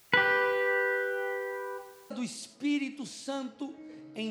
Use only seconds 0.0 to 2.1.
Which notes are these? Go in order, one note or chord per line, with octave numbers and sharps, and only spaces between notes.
G4 B4